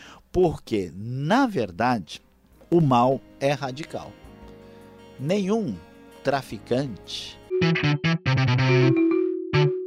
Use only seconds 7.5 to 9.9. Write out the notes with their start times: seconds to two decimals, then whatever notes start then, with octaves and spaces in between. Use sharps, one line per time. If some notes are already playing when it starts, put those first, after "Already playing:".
Already playing: F#4
7.62 E3
7.84 D3
8.05 E3
8.27 C3
8.37 C3
8.48 B2
8.59 C3
8.69 F#4
8.82 E4
8.97 E4
9.11 F#4
9.54 D3 F#4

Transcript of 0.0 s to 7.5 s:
Porque, na verdade, o mal é radical. Nenhum traficante